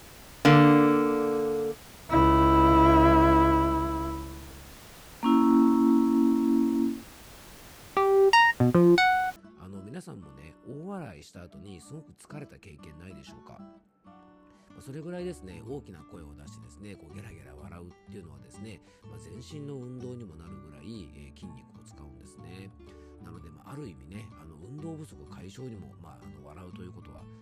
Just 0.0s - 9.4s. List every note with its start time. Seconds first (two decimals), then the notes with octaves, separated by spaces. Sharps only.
0.45 D3 A#3
2.10 C#2 E4
5.23 A#3 C#4 E4
7.97 G4
8.33 A#5
8.60 B2
8.75 F3
8.98 F#5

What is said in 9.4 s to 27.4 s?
あの皆さんもね大笑いした後にすごく疲れた経験ないでしょうか？それぐらいですね大きな声を出してですねこうゲラゲラ笑うっていうのはですね、まあ、全身の運動にもなるぐらい、えー、筋肉を使うんですね。なので、まあ、ある意味ねあの運動不足解消にも、まあ、あの笑うということは